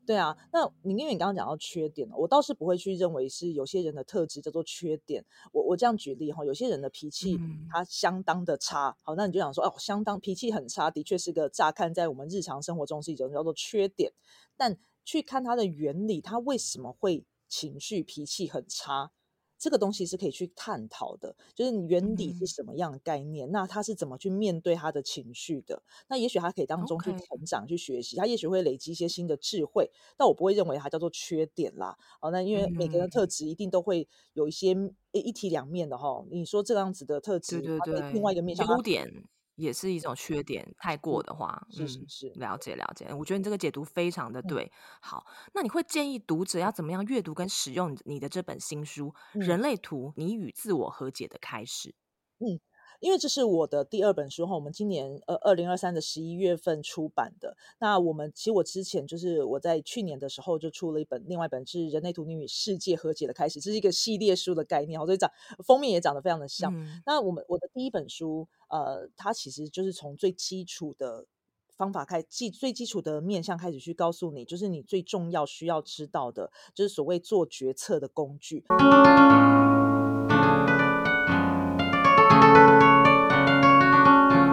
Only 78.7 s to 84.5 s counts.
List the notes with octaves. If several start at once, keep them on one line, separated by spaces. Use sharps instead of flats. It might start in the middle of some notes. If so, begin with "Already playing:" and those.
Already playing: F#3 A3 F#4
C#4
D4
F4
C#4
A2 G#3 B3
C#3 F3 A3 D4
G#4
B4
D5
F#5
F#2 F3 G#3 B3
F5
D5
C#5
A4
C#3 F3 A3 G#4
A4
B4
B4
C#5
D5
C#3 F#3 B3 F#5
F5
C#5
F#4
D4
C#4
C#3 F3 A3 F4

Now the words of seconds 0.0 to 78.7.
对啊，那你因为你刚刚讲到缺点，我倒是不会去认为是有些人的特质叫做缺点。我我这样举例哈，有些人的脾气他相当的差，嗯、好，那你就想说哦，相当脾气很差，的确是个乍看在我们日常生活中是一种叫做缺点。但去看它的原理，他为什么会情绪脾气很差？这个东西是可以去探讨的，就是你原理是什么样的概念，嗯、那他是怎么去面对他的情绪的？那也许他可以当中去成长.去学习，他也许会累积一些新的智慧。但我不会认为它叫做缺点啦。哦，那因为每个人的特质一定都会有一些一体两面的哈。你说这样子的特质，对对对，另外一个面向优点。也是一种缺点，太过的话，是是是，嗯，了解了解。我觉得你这个解读非常的对。嗯、好，那你会建议读者要怎么样阅读跟使用你的这本新书《人类图：你与自我和解的开始》？嗯。因为这是我的第二本书哈，我们今年呃二零二三的十一月份出版的。那我们其实我之前就是我在去年的时候就出了一本，另外一本是《人类图：你与世界和解的开始》，这是一个系列书的概念，所以长封面也长得非常的像。嗯、那我们我的第一本书呃，它其实就是从最基础的方法开，基最基础的面向开始去告诉你，就是你最重要需要知道的，就是所谓做决策的工具。